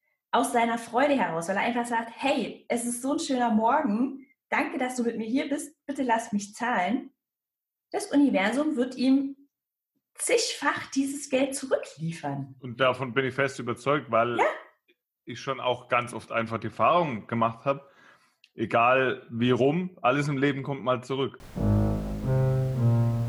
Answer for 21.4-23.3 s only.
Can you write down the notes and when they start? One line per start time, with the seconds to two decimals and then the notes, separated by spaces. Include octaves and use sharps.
21.56 G#1
22.23 C3
22.74 A#2